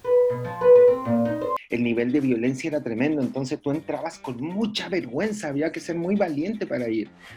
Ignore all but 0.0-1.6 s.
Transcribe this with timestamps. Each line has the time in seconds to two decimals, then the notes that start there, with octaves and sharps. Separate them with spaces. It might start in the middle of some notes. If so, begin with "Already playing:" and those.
0.04 B4
0.29 B2
0.44 F3
0.61 B4
0.75 B4
0.88 C4
1.05 A#2
1.25 D#4
1.41 C5